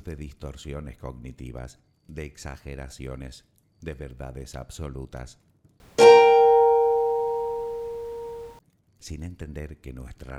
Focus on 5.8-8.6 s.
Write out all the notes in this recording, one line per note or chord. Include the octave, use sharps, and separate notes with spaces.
A#4 G5 A5 A#5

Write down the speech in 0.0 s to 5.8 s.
de distorsiones cognitivas, de exageraciones, de verdades absolutas,